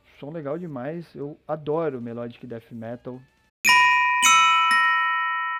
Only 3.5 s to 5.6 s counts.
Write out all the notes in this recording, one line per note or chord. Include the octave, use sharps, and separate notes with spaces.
B5 A#6 D7 D#7
E6 C#7 D#7 F#7
A#6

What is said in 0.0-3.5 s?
som legal demais. Eu adoro Melodic Death Metal.